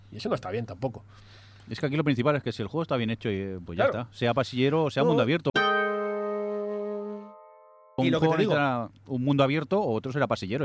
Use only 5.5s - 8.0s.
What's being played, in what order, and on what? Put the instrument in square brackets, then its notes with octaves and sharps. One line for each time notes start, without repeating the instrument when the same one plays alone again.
[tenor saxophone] G#3 [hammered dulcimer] A4 C5 D#5 [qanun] G5